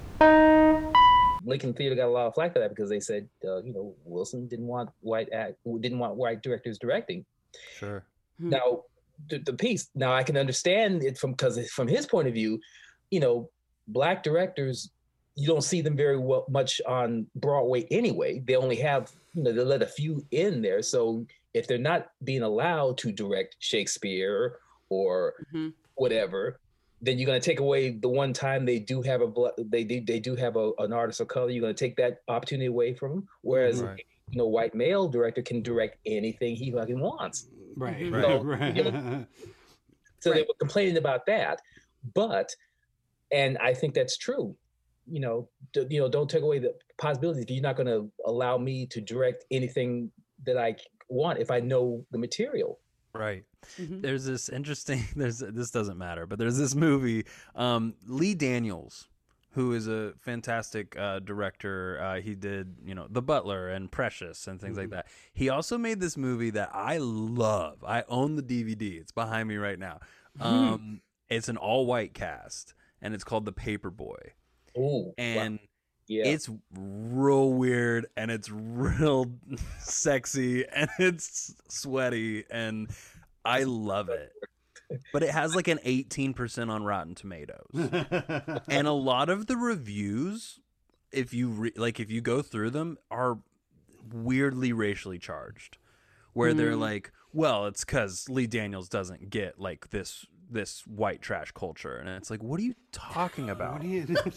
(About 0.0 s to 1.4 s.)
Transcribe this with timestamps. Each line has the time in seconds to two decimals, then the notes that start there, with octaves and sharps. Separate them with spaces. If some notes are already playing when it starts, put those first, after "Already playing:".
0.21 D#4
0.95 B5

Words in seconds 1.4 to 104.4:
Lincoln Theater got a lot of flack for that because they said, uh, you know, Wilson didn't want white act, didn't want white directors directing. Sure. Now, the, the piece. Now I can understand it from because from his point of view, you know, black directors you don't see them very well much on Broadway anyway. They only have you know they let a few in there. So if they're not being allowed to direct Shakespeare or Mhm. whatever, then you're going to take away the one time they do have a bla- they do they do have a, an artist of color. You're going to take that opportunity away from them. Whereas Right. you know, white male director can direct anything he fucking wants. Right. Mhm. Right. So, right. you know, So they were complaining about that, but and I think that's true. You know, d- you know, don't take away the possibilities. If you're not going to allow me to direct anything that I want, if I know the material. Right. Mhm. There's this interesting. There's this doesn't matter, but there's this movie. Um, Lee Daniels, who is a fantastic uh, director. Uh, he did you know The Butler and Precious and things like that. He also made this movie that I love. I own the DVD. It's behind me right now. Um, it's an all white cast, and it's called The Paperboy. Oh, And yeah, it's real weird and it's real sexy and it's sweaty and I love it. But it has like an 18% on Rotten Tomatoes. and a lot of the reviews if you re- like if you go through them are weirdly racially charged where they're hmm. like well it's cuz Lee Daniels doesn't get like this this white trash culture and it's like what are you talking about you-